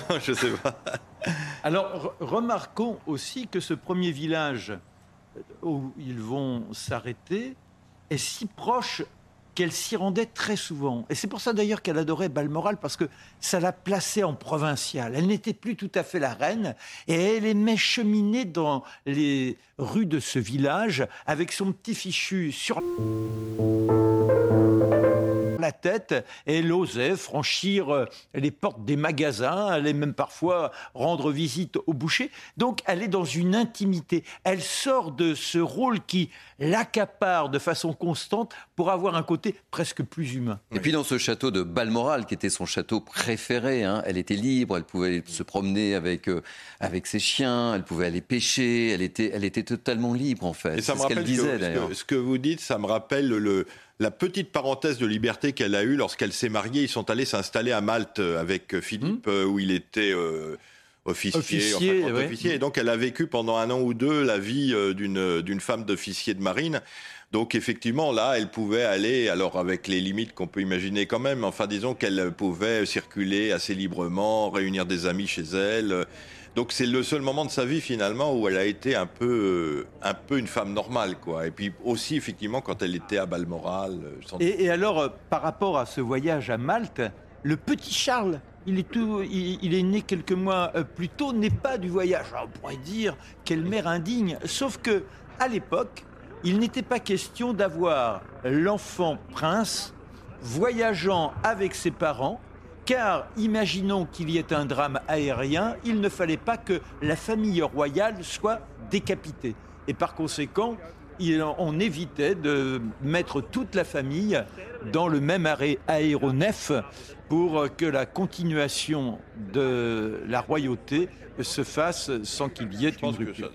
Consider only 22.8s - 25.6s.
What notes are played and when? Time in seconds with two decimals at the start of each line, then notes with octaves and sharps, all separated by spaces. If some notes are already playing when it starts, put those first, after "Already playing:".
Already playing: F4
22.98 A2
23.27 A2
23.59 A2
23.89 A2 A4
24.20 A2
24.29 C5
24.35 A#4
24.50 A2
24.81 A2 C5
24.92 D5
25.03 C5
25.12 A2
25.42 A2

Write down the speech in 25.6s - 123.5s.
la tête, elle osait franchir euh, les portes des magasins, elle allait même parfois rendre visite au boucher. Donc elle est dans une intimité. Elle sort de ce rôle qui l'accapare de façon constante pour avoir un côté presque plus humain. Et puis dans ce château de Balmoral, qui était son château préféré, hein, elle était libre, elle pouvait se promener avec, euh, avec ses chiens, elle pouvait aller pêcher, elle était, elle était totalement libre en fait. Et ça me rappelle disait, ce, ce, que vous dites, ça me rappelle le, la petite parenthèse de liberté qu'elle a eue lorsqu'elle s'est mariée. Ils sont allés s'installer à Malte avec Philippe, hmm. où il était... Euh, officier, officier, officier, Et donc, elle a vécu pendant un an ou deux la vie euh, d'une d'une femme d'officier de marine. Donc effectivement, là, elle pouvait aller, alors avec les limites qu'on peut imaginer quand même, enfin disons qu'elle pouvait circuler assez librement, réunir des amis chez elle. Donc c'est le seul moment de sa vie finalement où elle a été un peu, un peu une femme normale, quoi. Et puis aussi effectivement quand elle était à Balmoral. Euh, et, alors euh, par rapport à ce voyage à Malte, le petit Charles, il est, tout, il, est né quelques mois euh, plus tôt, n'est pas du voyage. on pourrait dire quelle mère indigne. Sauf que à l'époque, il n'était pas question d'avoir l'enfant prince voyageant avec ses parents, car imaginons qu'il y ait un drame aérien, il ne fallait pas que la famille royale soit décapitée. Et par conséquent, on évitait de mettre toute la famille dans le même aéronef pour que la continuation de la royauté se fasse sans qu'il y ait une rupture.